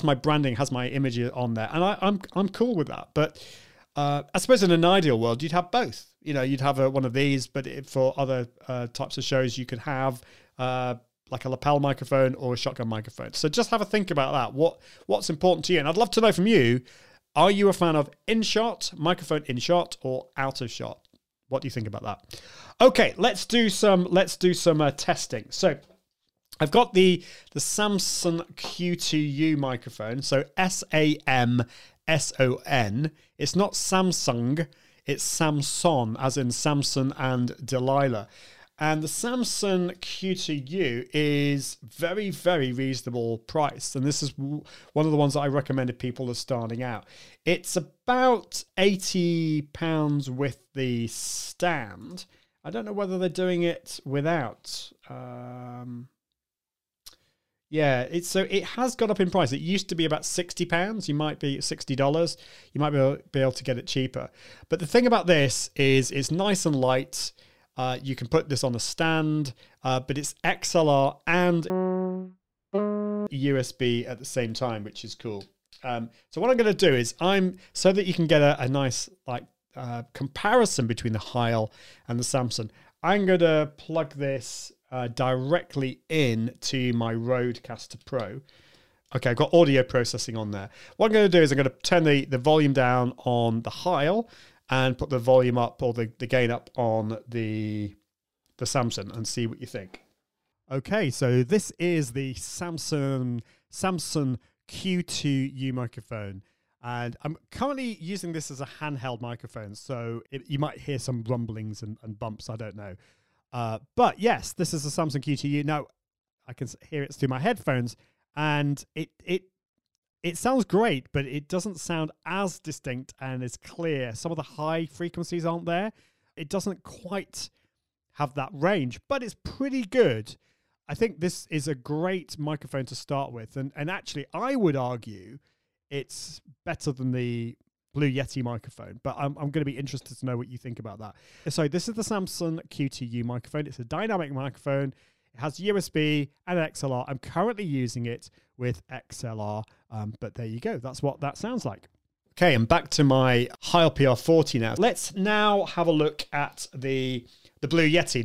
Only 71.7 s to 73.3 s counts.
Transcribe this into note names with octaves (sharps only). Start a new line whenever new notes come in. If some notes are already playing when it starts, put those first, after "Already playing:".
Already playing: F#3
G3
G#3